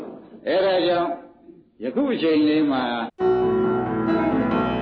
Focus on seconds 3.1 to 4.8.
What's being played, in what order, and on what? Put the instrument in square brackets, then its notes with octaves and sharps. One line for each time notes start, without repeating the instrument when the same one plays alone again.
[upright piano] B1 [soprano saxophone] F#4
[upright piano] A2 E3
B1
A2 E3
[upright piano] B1 [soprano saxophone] E4
[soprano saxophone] D#4
[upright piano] A2 E3 [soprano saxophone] C4
[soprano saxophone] B3
[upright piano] B1